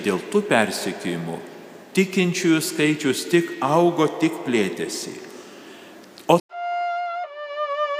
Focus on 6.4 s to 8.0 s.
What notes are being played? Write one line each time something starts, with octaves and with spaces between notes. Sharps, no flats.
F5
D5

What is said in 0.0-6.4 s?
dėl tų persikėjimų tikinčiųjų skaičius tik augo, tik plėtėsi. O